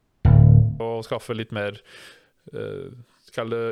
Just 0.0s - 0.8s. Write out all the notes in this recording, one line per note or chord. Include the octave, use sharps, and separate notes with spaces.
D1